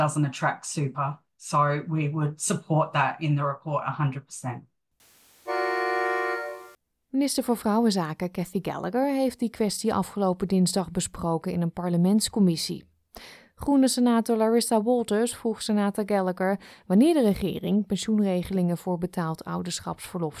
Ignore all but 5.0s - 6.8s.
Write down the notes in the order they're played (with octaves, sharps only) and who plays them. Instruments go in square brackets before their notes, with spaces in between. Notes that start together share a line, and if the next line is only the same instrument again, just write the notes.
[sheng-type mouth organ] F4 F#4 A#4 D5 C#6